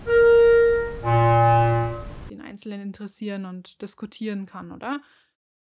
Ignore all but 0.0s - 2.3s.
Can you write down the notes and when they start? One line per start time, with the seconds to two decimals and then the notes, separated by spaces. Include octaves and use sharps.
0.07 A#4
1.03 A#2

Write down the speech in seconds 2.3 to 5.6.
den Einzelnen interessieren und diskutieren kann, oder?